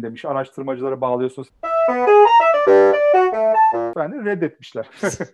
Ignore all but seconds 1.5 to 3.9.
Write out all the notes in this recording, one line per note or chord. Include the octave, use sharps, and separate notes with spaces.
E5
B3
G#4
A#5
E5
D5
G2
D5
F#4
A3
A5
A#2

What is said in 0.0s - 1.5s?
demiş. Araştırmacılara bağlıyorsunuz